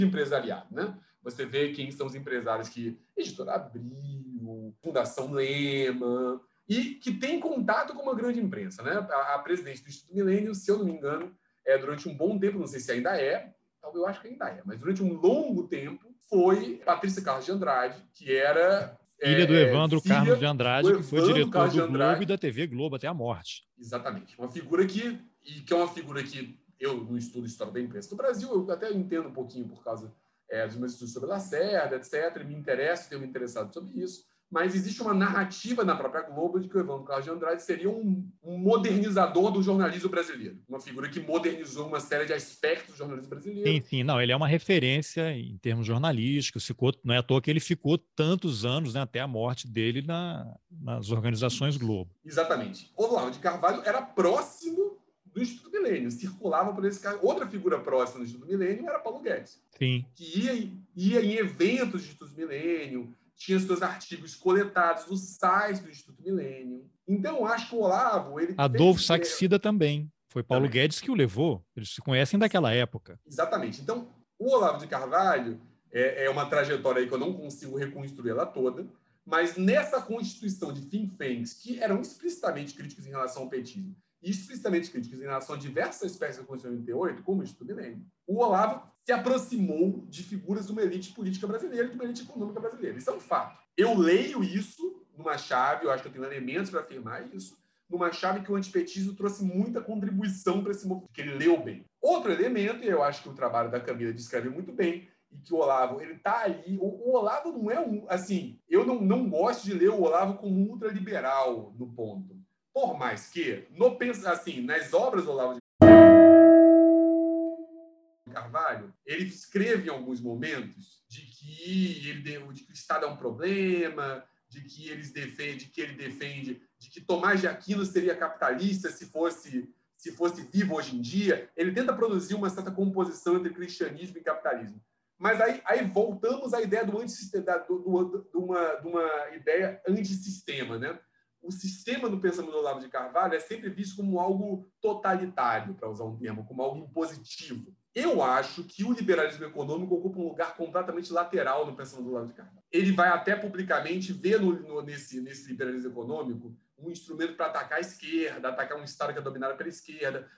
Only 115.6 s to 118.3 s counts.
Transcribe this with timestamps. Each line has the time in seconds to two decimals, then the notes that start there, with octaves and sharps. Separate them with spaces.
115.82 E4 D#5